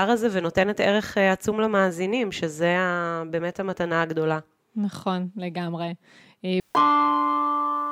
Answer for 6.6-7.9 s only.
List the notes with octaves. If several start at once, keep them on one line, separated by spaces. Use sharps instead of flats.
D4 C6